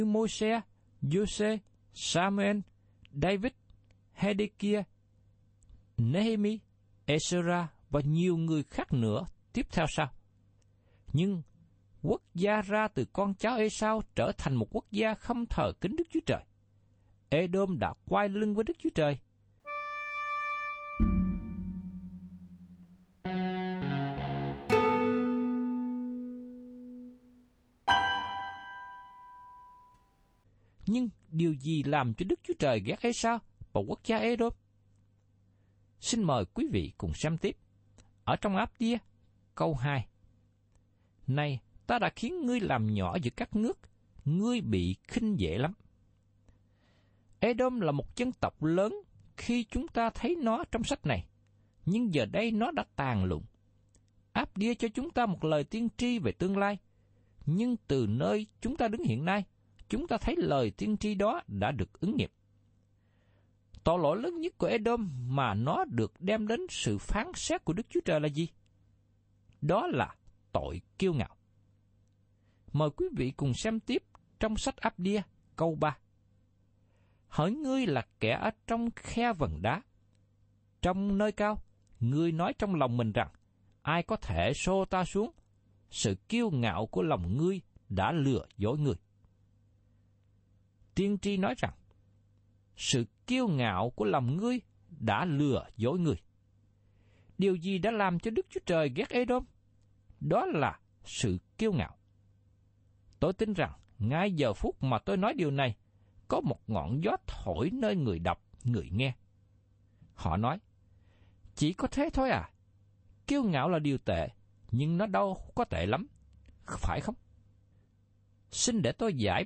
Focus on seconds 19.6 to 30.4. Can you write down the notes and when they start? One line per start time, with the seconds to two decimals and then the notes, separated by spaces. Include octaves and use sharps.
19.67 D5
21.00 F2 F#3
23.25 F#3
23.82 C#3
24.17 C#2
24.70 B3 A4
27.88 G5 B5 G6 F#7